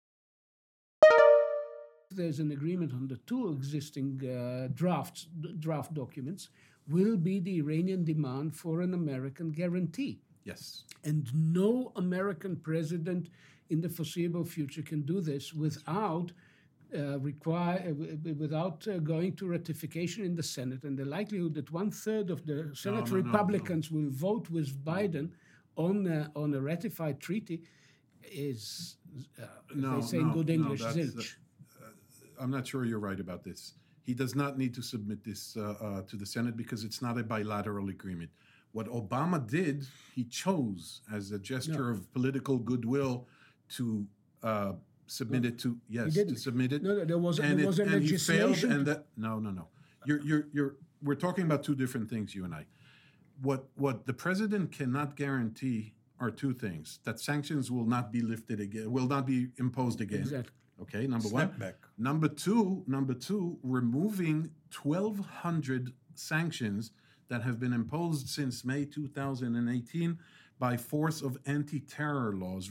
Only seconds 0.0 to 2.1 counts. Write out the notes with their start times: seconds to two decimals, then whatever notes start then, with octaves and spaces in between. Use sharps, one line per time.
1.03 D#5
1.10 A#4
1.18 D5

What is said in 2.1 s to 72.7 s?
there's an agreement on the two existing uh, drafts, draft documents, will be the Iranian demand for an American guarantee. Yes. And no American president in the foreseeable future can do this without uh, require uh, without uh, going to ratification in the Senate, and the likelihood that one third of the Senate no, no, Republicans no, will vote with Biden on a, on a ratified treaty is, uh, no, they say in good English, zilch. Uh, I'm not sure you're right about this. He does not need to submit this to the Senate because it's not a bilateral agreement. What Obama did, he chose as a gesture of political goodwill to uh, submit it to yes to submit it. No, no there was and there was it, a and legislation. He failed and that no no no. You're you're you're we're talking about two different things, you and I. What what the president cannot guarantee are two things: that sanctions will not be lifted again, will not be imposed again. Exactly. Okay, number Snap one. Back. Number two, number two, removing twelve hundred sanctions that have been imposed since May 2018 by force of anti-terror laws